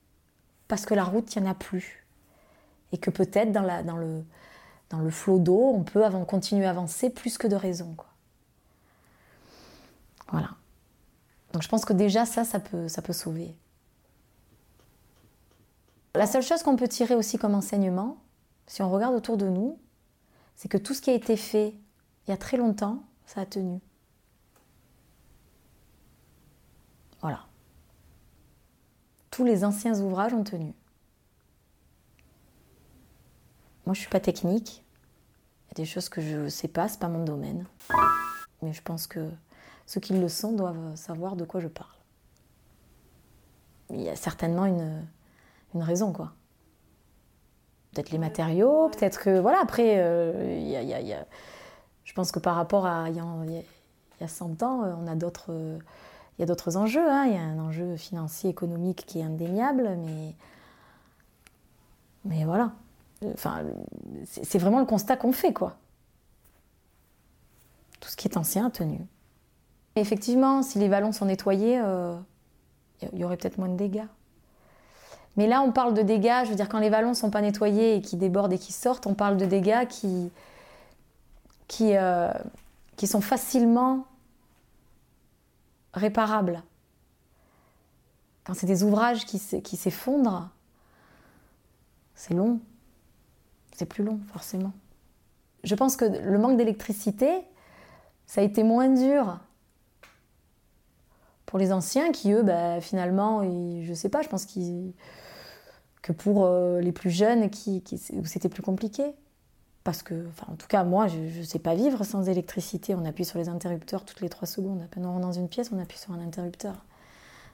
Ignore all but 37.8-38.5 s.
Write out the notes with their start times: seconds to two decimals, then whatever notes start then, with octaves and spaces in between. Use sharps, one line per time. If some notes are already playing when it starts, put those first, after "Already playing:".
37.90 G#6
37.94 B5
37.98 D6
38.02 E6